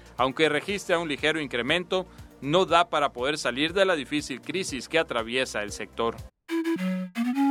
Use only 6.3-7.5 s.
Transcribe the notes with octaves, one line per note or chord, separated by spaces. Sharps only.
E4
E4
F#3
A#3
B3
C#4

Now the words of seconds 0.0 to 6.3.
aunque registra un ligero incremento, no da para poder salir de la difícil crisis que atraviesa el sector.